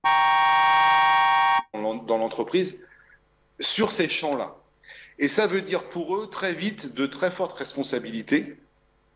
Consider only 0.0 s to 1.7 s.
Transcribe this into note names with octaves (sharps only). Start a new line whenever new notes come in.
G5 A#5 C#6